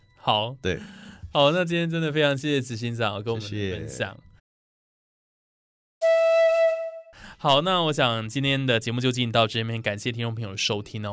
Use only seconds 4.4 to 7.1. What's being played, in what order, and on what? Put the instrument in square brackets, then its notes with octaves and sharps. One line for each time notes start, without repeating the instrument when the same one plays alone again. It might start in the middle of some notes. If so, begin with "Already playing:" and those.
[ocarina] E5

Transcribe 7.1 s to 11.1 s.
好，那我想今天的节目就进行到这边，感谢听众朋友的收听呢。